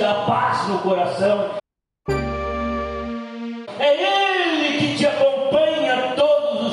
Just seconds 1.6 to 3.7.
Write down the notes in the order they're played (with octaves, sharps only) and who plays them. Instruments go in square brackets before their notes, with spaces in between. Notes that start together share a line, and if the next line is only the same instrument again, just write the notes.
[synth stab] C#2 G4 D7 [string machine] A#3 [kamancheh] D5